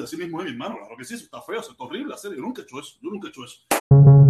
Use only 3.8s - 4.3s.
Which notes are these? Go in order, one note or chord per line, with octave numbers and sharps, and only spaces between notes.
C#3
C#3